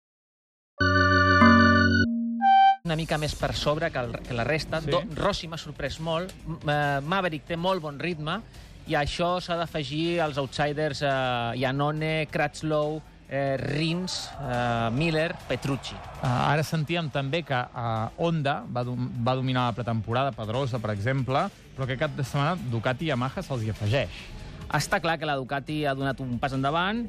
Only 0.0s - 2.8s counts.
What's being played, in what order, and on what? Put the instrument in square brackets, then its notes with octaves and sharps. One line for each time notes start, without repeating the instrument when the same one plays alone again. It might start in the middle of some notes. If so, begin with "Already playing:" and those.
[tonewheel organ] F#2 F#6 [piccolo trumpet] D5
[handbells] A#3
[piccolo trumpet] G5